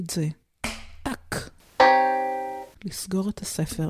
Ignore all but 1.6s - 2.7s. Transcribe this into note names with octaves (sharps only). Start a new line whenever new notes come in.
C4 D#4 G4 C#5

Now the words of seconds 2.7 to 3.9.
לסגור את הספר